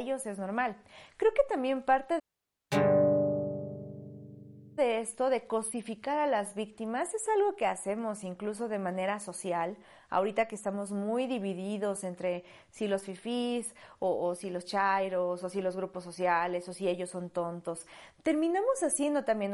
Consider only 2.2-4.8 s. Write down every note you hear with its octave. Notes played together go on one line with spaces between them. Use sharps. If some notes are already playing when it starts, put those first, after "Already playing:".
G2 B2 D3 G3 G#3